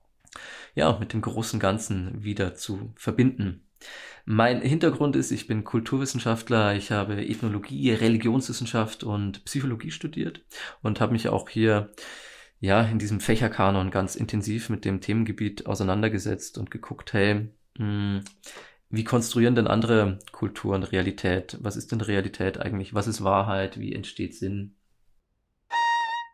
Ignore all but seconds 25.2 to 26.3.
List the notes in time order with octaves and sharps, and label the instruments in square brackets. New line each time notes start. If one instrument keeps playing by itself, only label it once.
[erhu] A#5